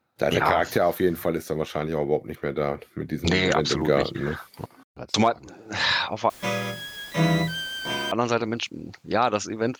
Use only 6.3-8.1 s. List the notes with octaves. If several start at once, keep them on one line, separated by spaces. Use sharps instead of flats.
A#2 G3 C#4 G#4 B4 G#6
D#2 C#3 E3 G3 C#4 B6
G6
C#2 B2 G#3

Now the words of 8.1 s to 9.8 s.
anderen Seite, Mensch, ja, das Event